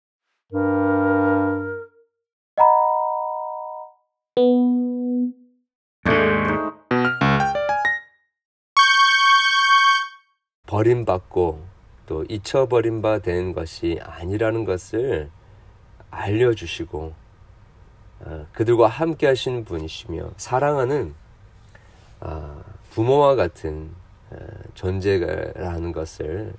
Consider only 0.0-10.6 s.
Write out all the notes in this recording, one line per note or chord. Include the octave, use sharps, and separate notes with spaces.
G2 A#4
D#5 F#5 A#5 B5
B3
D#2 G#2 G#3 A3 D4
D#4 C5
B2
F6
C#2
G5
D5
G#5
A#6
C#6 G6